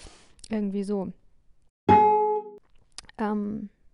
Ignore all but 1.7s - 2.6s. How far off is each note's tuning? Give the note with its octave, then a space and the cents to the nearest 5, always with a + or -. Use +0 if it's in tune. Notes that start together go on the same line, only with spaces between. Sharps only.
G#4 +35